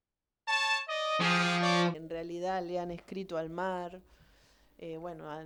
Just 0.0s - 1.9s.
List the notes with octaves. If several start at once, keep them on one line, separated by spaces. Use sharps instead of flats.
C#5 A5
D5 D#5
F3 G4 G#4
C#5 D5 D6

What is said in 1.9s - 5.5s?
en realidad le han escrito al mar. Eh, bueno,